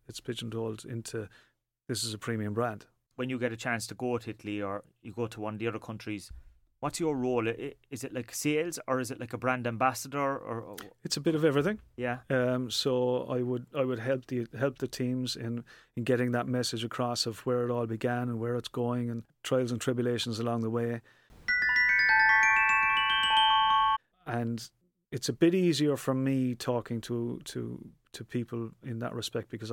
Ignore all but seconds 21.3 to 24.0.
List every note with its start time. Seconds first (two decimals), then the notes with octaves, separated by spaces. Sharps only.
21.48 F#6 B6
21.62 A6
21.69 B5
21.76 B6
21.89 G6 C#7
21.99 A6
22.09 A5 G6
22.20 A6
22.29 C#6 B6
22.43 D7
22.50 C#6
22.56 E7
22.69 C#6 E7
22.83 D7
22.90 C#6
22.97 F#7
23.10 G6 G7
23.23 F#7
23.30 A5
23.37 G7
23.50 C#6
23.70 C#6